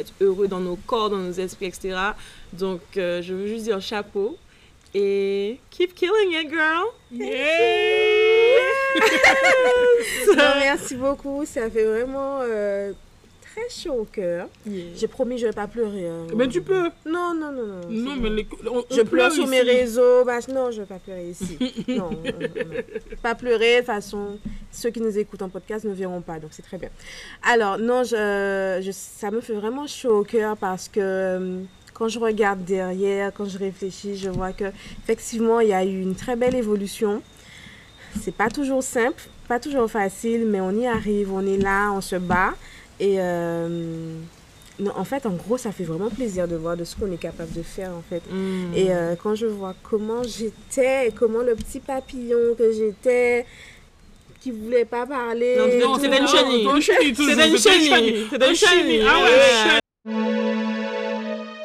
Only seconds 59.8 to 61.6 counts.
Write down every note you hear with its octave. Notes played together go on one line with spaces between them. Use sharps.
A3 B4 C#5 A5
D#5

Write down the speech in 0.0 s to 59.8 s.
être heureux dans nos corps, dans nos esprits, etc. Donc, euh, je veux juste dire chapeau. Et keep killing it, girl. Non, merci beaucoup. Ça fait vraiment euh, très chaud au cœur. J'ai promis, je vais pas pleurer. hein. Mais tu peux. Non, non, non, non. Non, mais les- on- on Je pleure sur mes réseaux. Bah, non, je vais pas pleurer ici. non, non, non. pas pleurer. De toute façon, ceux qui nous écoutent en podcast ne verront pas, donc c'est très bien. Alors, non, je, je- ça me fait vraiment chaud au cœur parce que euh, quand je regarde derrière, quand je réfléchis, je vois que effectivement, il y a eu une très belle évolution. C'est pas toujours simple, pas toujours facile, mais on y arrive, on est là, on se bat. Et euh, non, en fait, en gros, ça fait vraiment plaisir de voir de ce qu'on est capable de faire, en fait. Mm. Et euh, quand je vois comment j'étais, comment le petit papillon que j'étais, qui voulait pas parler. Non, Non, C'était c'est une chenille. une chenille. C'était une chenille. C'était une Une chenille. chenille. Ah ouais,